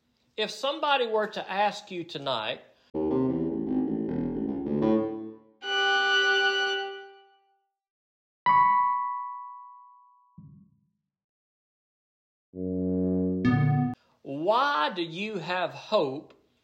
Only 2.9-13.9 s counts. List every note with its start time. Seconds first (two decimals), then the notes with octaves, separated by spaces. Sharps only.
2.94 D#2
3.10 C3
3.29 E2
3.50 A1
3.66 G#1
3.86 A1
4.08 E1
4.34 A1
4.47 C#2
4.65 D2
4.82 A2
5.66 G4 F#6
8.46 B5 C#6
12.55 F#2
13.45 A#2 D3 B3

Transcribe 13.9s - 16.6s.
why do you have hope